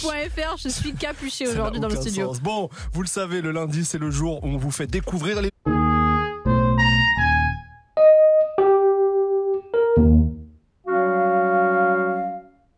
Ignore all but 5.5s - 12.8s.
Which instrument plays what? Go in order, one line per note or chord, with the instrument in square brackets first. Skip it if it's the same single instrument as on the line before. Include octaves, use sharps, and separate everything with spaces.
[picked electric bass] D#2 D#3 [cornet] G#4
[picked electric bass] B1 A2 [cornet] C5
[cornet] A#5
[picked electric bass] D#1 [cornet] G#5
[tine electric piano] D#5
G4
A#4
D#2
[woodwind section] F#3 G3 C#4 F#4 F5